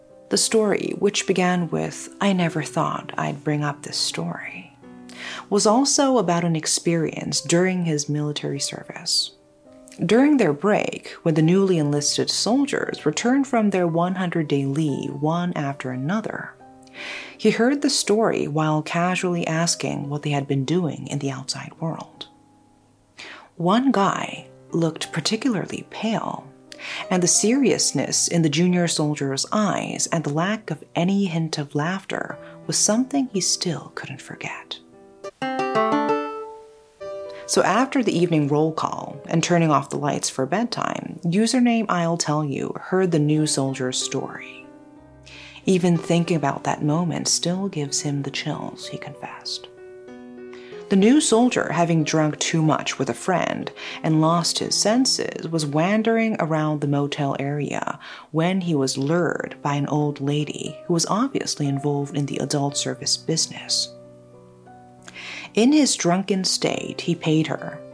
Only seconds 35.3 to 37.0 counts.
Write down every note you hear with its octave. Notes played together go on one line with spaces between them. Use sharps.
C4
G4
A3
D4
A4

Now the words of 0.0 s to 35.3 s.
The story, which began with, I never thought I'd bring up this story, was also about an experience during his military service. During their break, when the newly enlisted soldiers returned from their 100 day leave one after another, he heard the story while casually asking what they had been doing in the outside world. One guy looked particularly pale, and the seriousness in the junior soldier's eyes and the lack of any hint of laughter was something he still couldn't forget.